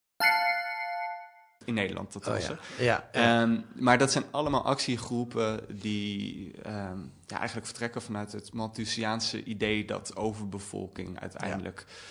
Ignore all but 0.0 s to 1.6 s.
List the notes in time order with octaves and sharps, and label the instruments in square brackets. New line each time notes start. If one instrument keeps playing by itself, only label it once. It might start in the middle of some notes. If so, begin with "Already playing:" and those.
[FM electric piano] F5 A5 F#6 C7 C#7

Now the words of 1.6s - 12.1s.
in Nederland dat Oh was. ja. hè. Ja, ja. Ehm, maar dat zijn allemaal actiegroepen die ehm, ja, eigenlijk vertrekken vanuit het Malthusiaanse idee dat overbevolking uiteindelijk